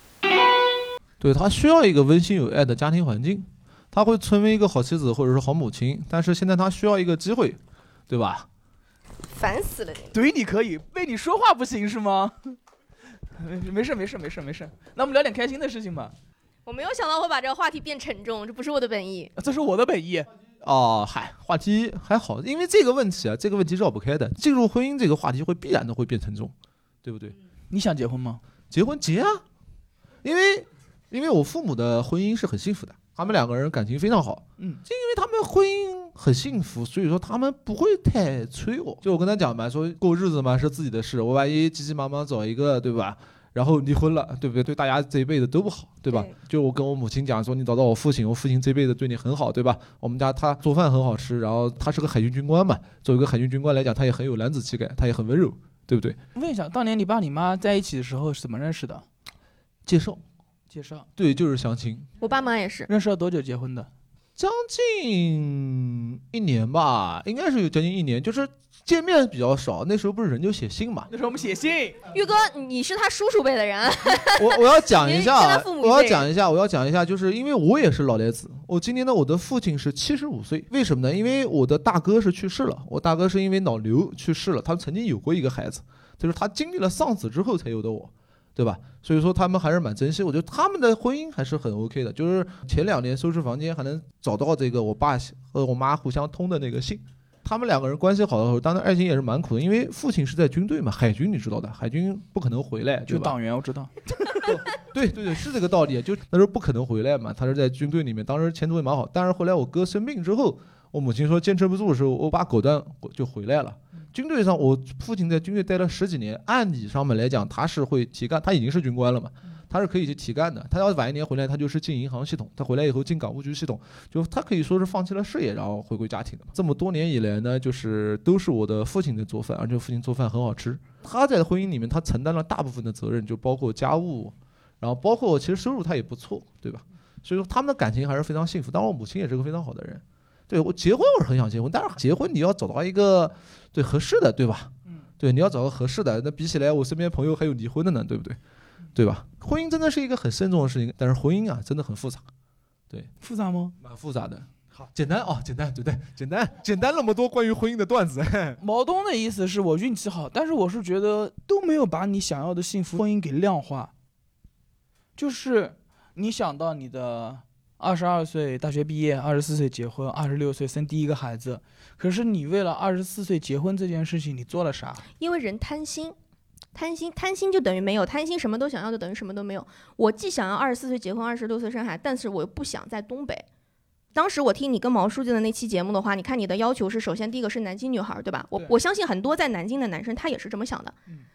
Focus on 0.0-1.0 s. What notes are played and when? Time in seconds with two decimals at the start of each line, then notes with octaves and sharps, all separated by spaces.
0.24 G4
0.31 F#4
0.38 B4